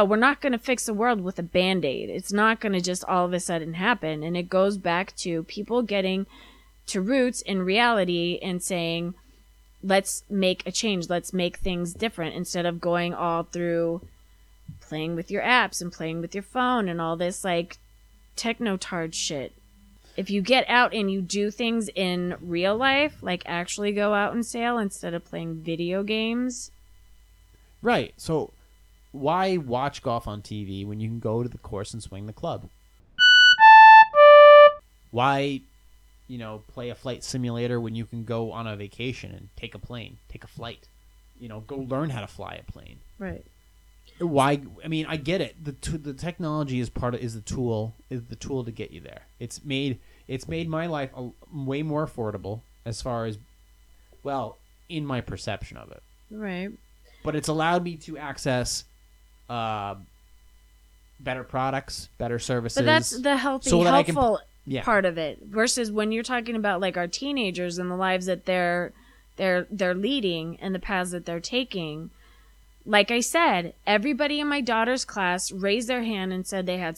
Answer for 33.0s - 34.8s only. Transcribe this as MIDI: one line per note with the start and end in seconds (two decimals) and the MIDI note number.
33.19 33.52 90
33.59 34.01 81
34.15 34.66 74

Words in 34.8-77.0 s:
Why, you know, play a flight simulator when you can go on a vacation and take a plane, take a flight? You know, go learn how to fly a plane. right? Why? I mean, I get it. The t- the technology is part of is the tool is the tool to get you there. It's made it's made my life a, way more affordable as far as well in my perception of it Right. but it's allowed me to access uh, better products, better services. But that's the healthy, so I can- helpful yeah. part of it. Versus when you're talking about like our teenagers and the lives that they're they're they're leading and the paths that they're taking. Like I said, everybody in my daughter's class raised their hand and said they had